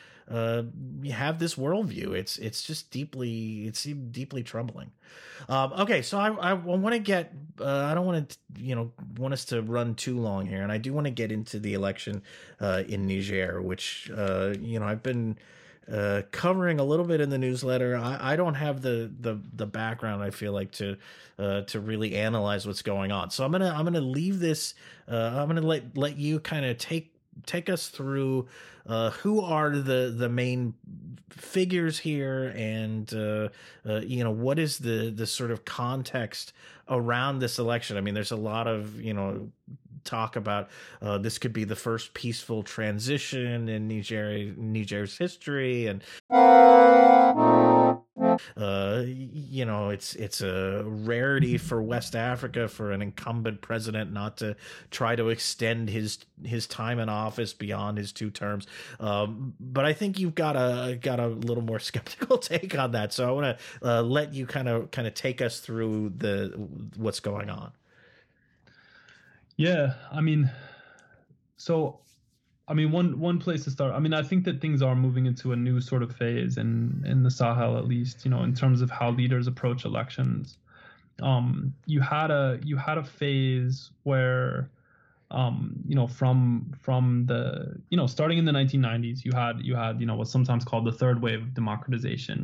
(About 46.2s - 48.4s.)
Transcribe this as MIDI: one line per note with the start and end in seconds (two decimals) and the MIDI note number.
46.32 47.30 58
46.32 47.30 60
46.32 47.30 71
46.32 47.30 77
46.32 47.30 78
47.34 47.90 46
47.34 47.90 57
47.34 47.90 60
47.34 47.90 63
48.19 48.33 53
48.19 48.33 57
48.19 48.33 60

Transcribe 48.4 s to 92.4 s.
uh, you know it's it's a rarity for West Africa for an incumbent president not to try to extend his his time in office beyond his two terms. Um, but I think you've got a got a little more skeptical take on that, so I want to uh, let you kind of kind of take us through the what's going on. Yeah, I mean, so I mean, one one place to start. I mean, I think that things are moving into a new sort of phase in in the Sahel, at least, you know, in terms of how leaders approach elections. Um, you had a you had a phase where, um, you know, from from the you know starting in the 1990s, you had you had you know what's sometimes called the third wave of democratization.